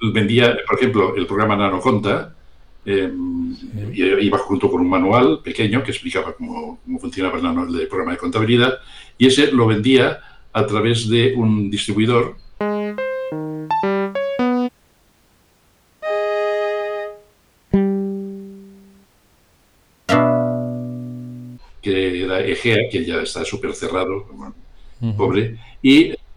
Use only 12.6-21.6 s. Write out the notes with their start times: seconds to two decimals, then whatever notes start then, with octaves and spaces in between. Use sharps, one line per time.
12.61 G#3
12.98 C5
13.32 D#3
13.71 A5
13.83 G3
14.15 C#5
14.39 B3
16.03 G#4 D#5
17.74 G3
20.09 B2 D4 E5 F5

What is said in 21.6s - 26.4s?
que era Egea, que ya está súper cerrado, pobre, y eh,